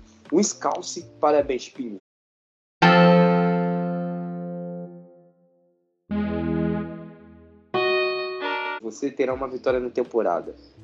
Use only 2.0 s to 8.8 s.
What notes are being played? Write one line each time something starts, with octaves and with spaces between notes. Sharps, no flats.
F3 C4 A4
E2 G#3
F#4 D#5
D4 A#4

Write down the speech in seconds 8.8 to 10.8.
Você terá uma vitória na temporada.